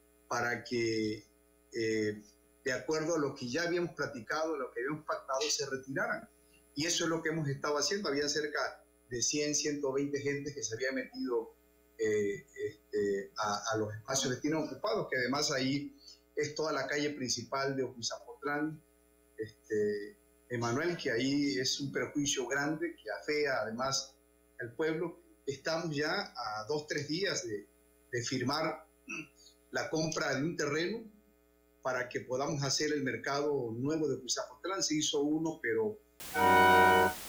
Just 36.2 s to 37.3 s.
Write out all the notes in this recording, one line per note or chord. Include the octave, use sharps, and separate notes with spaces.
F#2 G3 D#4 A#4 F#5